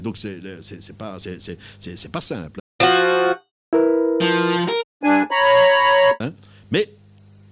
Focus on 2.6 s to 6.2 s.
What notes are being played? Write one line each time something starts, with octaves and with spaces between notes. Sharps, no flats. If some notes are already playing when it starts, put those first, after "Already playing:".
F3 F#4
E4 A#4 B4
F3
A#4
G2 D4 G#5
C#5 A#5 B5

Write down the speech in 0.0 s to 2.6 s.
Donc, c'est pas, pas simple.